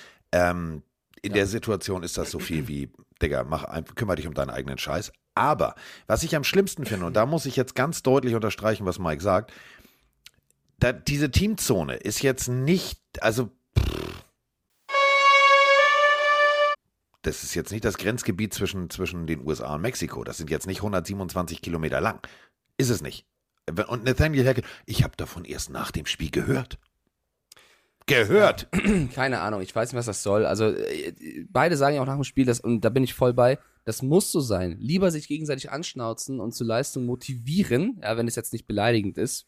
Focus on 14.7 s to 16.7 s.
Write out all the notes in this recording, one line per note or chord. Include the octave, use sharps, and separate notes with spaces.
C#5
D5
D5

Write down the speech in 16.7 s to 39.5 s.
das ist jetzt nicht das Grenzgebiet zwischen, zwischen den USA und Mexiko. Das sind jetzt nicht 127 Kilometer lang. Ist es nicht. Und Nathaniel Hackett, ich habe davon erst nach dem Spiel gehört. Gehört. Keine Ahnung, ich weiß nicht, was das soll. Also, äh, beide sagen ja auch nach dem Spiel, dass, und da bin ich voll bei, das muss so sein. Lieber sich gegenseitig anschnauzen und zur Leistung motivieren, ja, wenn es jetzt nicht beleidigend ist,